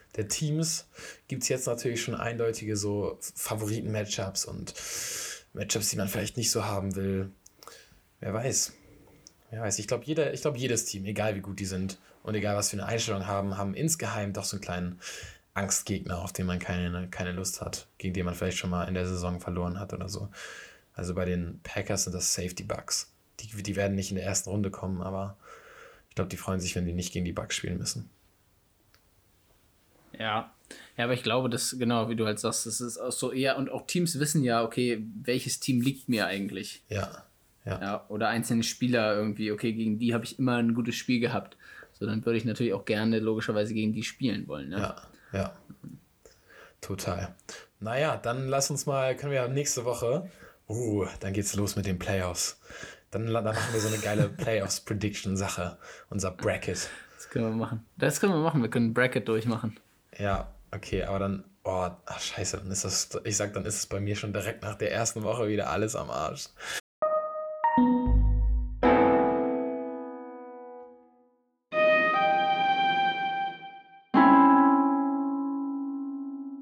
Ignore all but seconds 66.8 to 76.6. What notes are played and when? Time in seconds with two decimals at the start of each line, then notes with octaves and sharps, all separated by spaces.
67.02 D#5
67.64 A#5
67.78 B3
68.06 G#1
68.83 B3 C4 E4 A4 G#5
71.74 D#5
72.20 G5
74.14 C4 C#4 E4